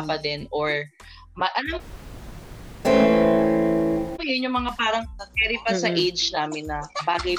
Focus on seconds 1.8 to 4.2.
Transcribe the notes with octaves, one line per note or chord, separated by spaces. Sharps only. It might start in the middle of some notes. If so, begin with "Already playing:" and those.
E3 A3 C4 C#4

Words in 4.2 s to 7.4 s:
mo yun, yung mga parang carry pa mm-hmm. sa age namin na bagay